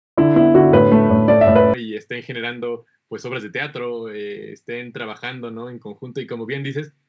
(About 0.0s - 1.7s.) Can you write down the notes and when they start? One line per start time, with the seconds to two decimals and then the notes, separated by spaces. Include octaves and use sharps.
0.17 D3 E4
0.36 B3 E4
0.54 D3 F#4
0.73 A2 B4
0.92 A3
1.10 A2
1.28 A3 D5
1.41 E5
1.47 A2
1.55 B4